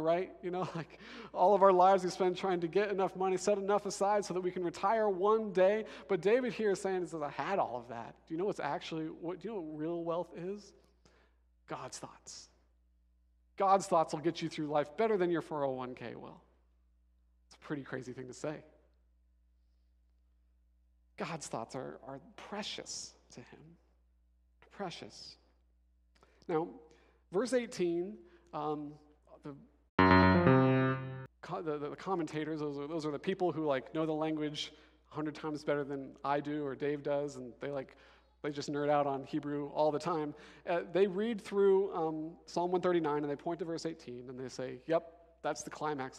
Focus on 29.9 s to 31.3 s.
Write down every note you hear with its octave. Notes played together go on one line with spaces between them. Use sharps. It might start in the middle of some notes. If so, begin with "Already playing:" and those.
F#2
F#2
F#2
F3
C3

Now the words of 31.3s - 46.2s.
the, the, commentators, those are, those are the people who like know the language 100 times better than I do or Dave does, and they like they just nerd out on Hebrew all the time. Uh, they read through um, Psalm 139 and they point to verse 18 and they say, Yep, that's the climax